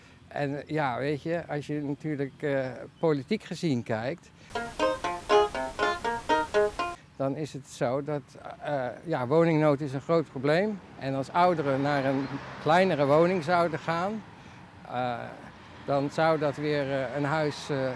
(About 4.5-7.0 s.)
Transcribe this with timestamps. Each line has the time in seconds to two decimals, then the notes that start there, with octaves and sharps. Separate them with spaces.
4.55 A#3
4.79 D#4 C5
5.04 F3
5.29 G#3 F4 G#4
5.55 C3
5.79 G#3 F4
6.04 A#3
6.29 D#4 A#4
6.54 G#3
6.79 F4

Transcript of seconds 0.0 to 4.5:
En ja, weet je, als je natuurlijk eh, politiek gezien kijkt,